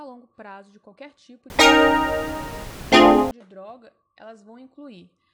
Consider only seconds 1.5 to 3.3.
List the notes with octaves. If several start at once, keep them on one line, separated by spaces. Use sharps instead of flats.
C#4 D#4 A#4 D#5 G5 A#5
A3 C4 D4 F4 G#4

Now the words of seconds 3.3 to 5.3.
de droga, elas vão incluir